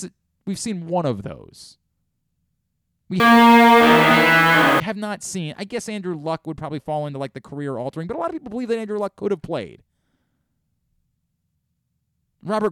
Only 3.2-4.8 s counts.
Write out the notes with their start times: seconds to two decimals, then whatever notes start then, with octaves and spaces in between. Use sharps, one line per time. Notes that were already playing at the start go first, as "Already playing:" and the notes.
Already playing: A#3
3.81 D#3
3.91 E3
4.01 D#3
4.11 E3
4.54 D#3
4.61 C#3